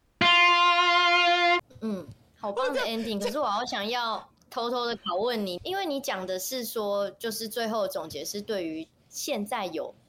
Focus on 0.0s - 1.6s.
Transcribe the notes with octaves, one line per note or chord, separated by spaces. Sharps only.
F4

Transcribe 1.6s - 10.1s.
嗯，好棒的 ending。可是我好想要偷偷的拷问你，因为你讲的是说，就是最后总结是对于现在有